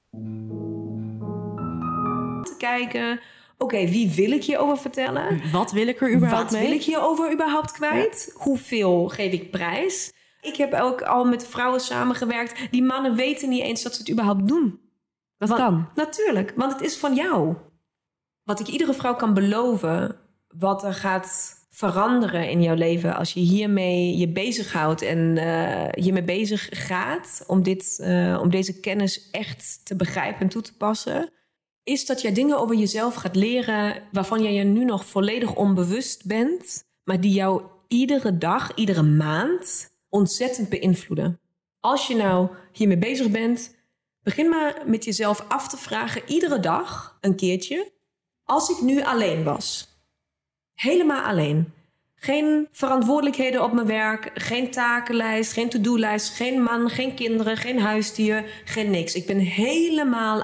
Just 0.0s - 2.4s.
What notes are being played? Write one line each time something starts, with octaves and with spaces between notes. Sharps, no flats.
A2
E3 G#3
A2
F3 G#3
E2 E6
D#6
B2 G#3
D6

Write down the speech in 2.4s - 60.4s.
te kijken... oké, wie wil ik hierover vertellen? Wat wil ik er überhaupt Wat mee? wil ik hierover überhaupt kwijt? Hoeveel geef ik prijs? Ik heb ook al met vrouwen samengewerkt. Die mannen weten niet eens dat ze het überhaupt doen. Dat Want- kan. Natuurlijk, want het is van jou. Wat ik iedere vrouw kan beloven, wat er gaat veranderen in jouw leven als je hiermee je bezighoudt en uh, hiermee bezig gaat om, dit, uh, om deze kennis echt te begrijpen en toe te passen, is dat jij dingen over jezelf gaat leren waarvan jij je nu nog volledig onbewust bent, maar die jou iedere dag, iedere maand ontzettend beïnvloeden. Als je nou hiermee bezig bent, begin maar met jezelf af te vragen, iedere dag een keertje, als ik nu alleen was, helemaal alleen. Geen verantwoordelijkheden op mijn werk, geen takenlijst, geen to-do-lijst, geen man, geen kinderen, geen huisdier, geen niks. Ik ben helemaal